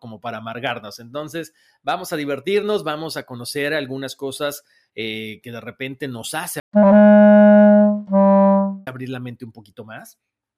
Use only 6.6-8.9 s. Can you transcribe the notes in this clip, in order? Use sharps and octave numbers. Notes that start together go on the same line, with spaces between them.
G#3
G3
G#3
G3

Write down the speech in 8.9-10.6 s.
abrir la mente un poquito más.